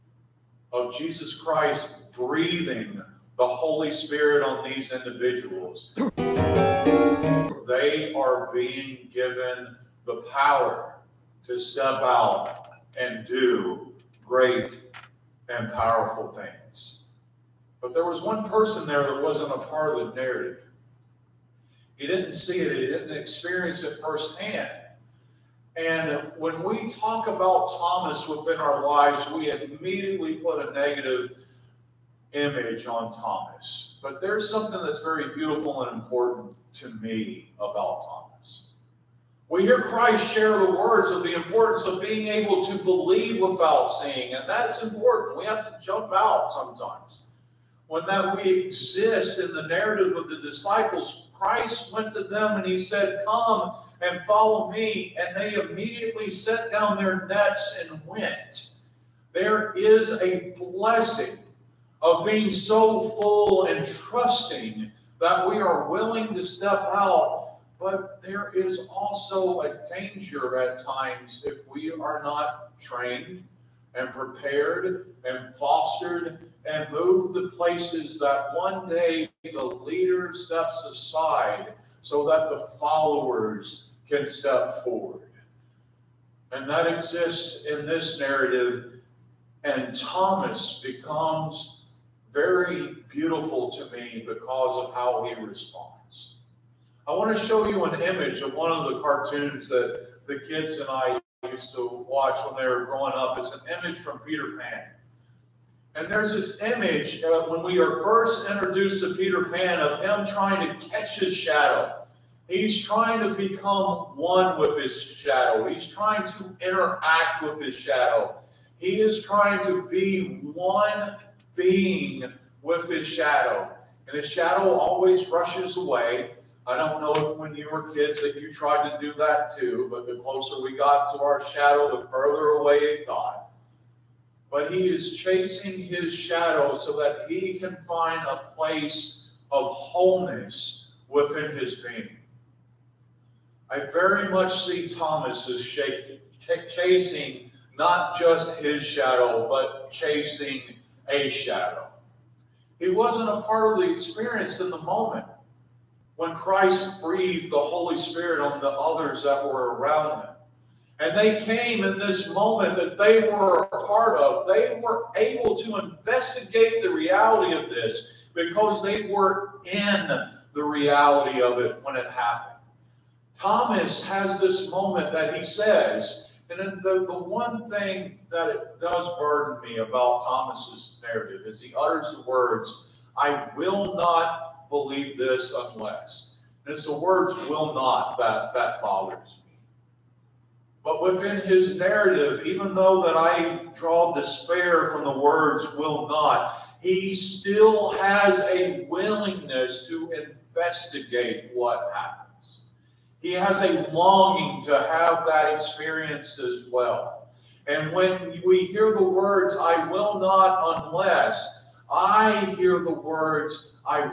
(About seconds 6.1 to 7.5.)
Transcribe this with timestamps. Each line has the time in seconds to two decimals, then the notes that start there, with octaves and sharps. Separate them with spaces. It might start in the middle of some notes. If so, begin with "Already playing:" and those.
6.17 B3 F4 G4
6.36 F2 G#2 C#3 G4 A#4
6.55 A4 C#5 F#5 G5
6.85 C#4 D4 F4 A#4
7.23 D#3 C#4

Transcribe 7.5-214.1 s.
they are being given the power to step out and do great and powerful things. But there was one person there that wasn't a part of the narrative. He didn't see it, he didn't experience it firsthand. And when we talk about Thomas within our lives, we immediately put a negative image on Thomas. But there's something that's very beautiful and important to me about Thomas. We hear Christ share the words of the importance of being able to believe without seeing, and that's important. We have to jump out sometimes. When that we exist in the narrative of the disciples, Christ went to them and he said, Come and follow me. And they immediately set down their nets and went. There is a blessing of being so full and trusting that we are willing to step out. But there is also a danger at times if we are not trained and prepared and fostered and moved to places that one day the leader steps aside so that the followers can step forward. And that exists in this narrative. And Thomas becomes very beautiful to me because of how he responds. I want to show you an image of one of the cartoons that the kids and I used to watch when they were growing up. It's an image from Peter Pan. And there's this image uh, when we are first introduced to Peter Pan of him trying to catch his shadow. He's trying to become one with his shadow. He's trying to interact with his shadow. He is trying to be one being with his shadow. And his shadow always rushes away. I don't know if when you were kids that you tried to do that too, but the closer we got to our shadow, the further away it got but he is chasing his shadow so that he can find a place of wholeness within his being. I very much see Thomas as shaking, chasing not just his shadow, but chasing a shadow. He wasn't a part of the experience in the moment when Christ breathed the Holy Spirit on the others that were around him. And they came in this moment that they were a part of. They were able to investigate the reality of this because they were in the reality of it when it happened. Thomas has this moment that he says, and the, the one thing that it does burden me about Thomas's narrative is he utters the words, I will not believe this unless. And it's the words will not that, that bothers me. But within his narrative, even though that I draw despair from the words will not, he still has a willingness to investigate what happens. He has a longing to have that experience as well. And when we hear the words, I will not unless, I hear the words, I